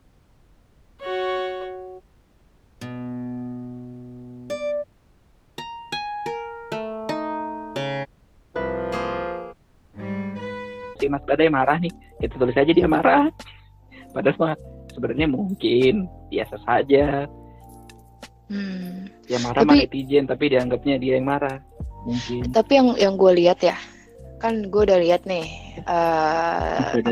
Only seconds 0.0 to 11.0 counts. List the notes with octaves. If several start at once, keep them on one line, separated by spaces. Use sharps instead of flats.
F#4 C#5
B2
D5
A#5
G#5
A#4
A3
D#4
C#3
C2 F3 B4
A#3 G#4 C5
G#2 G3
B4